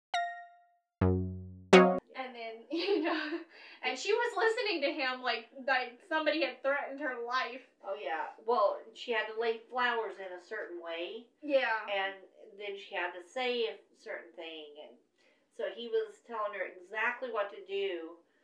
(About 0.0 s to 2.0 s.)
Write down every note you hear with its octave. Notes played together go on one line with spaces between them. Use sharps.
F5 A#6
F#2
F#3 C4 F#4 C#5 D#5 F5